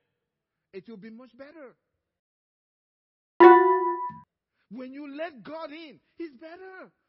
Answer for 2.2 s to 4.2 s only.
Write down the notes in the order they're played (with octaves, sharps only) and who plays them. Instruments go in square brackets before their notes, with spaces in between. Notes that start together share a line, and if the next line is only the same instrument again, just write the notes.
[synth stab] F4 F#4 [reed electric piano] B5 A6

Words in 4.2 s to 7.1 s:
When you let God in, He's better.